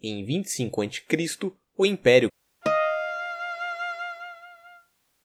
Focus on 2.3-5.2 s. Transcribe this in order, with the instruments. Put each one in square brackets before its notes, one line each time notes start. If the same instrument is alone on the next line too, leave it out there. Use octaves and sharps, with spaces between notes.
[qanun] D#5 [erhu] F5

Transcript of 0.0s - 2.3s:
em 25 a.C., o império